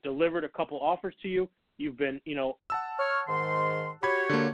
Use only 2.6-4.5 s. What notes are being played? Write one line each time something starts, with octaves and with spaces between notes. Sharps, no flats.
F#5 A5 E6
C#5 F6
G#2 D#3 C6
F#4 G4 C#5 B5 G#6
D3 A#3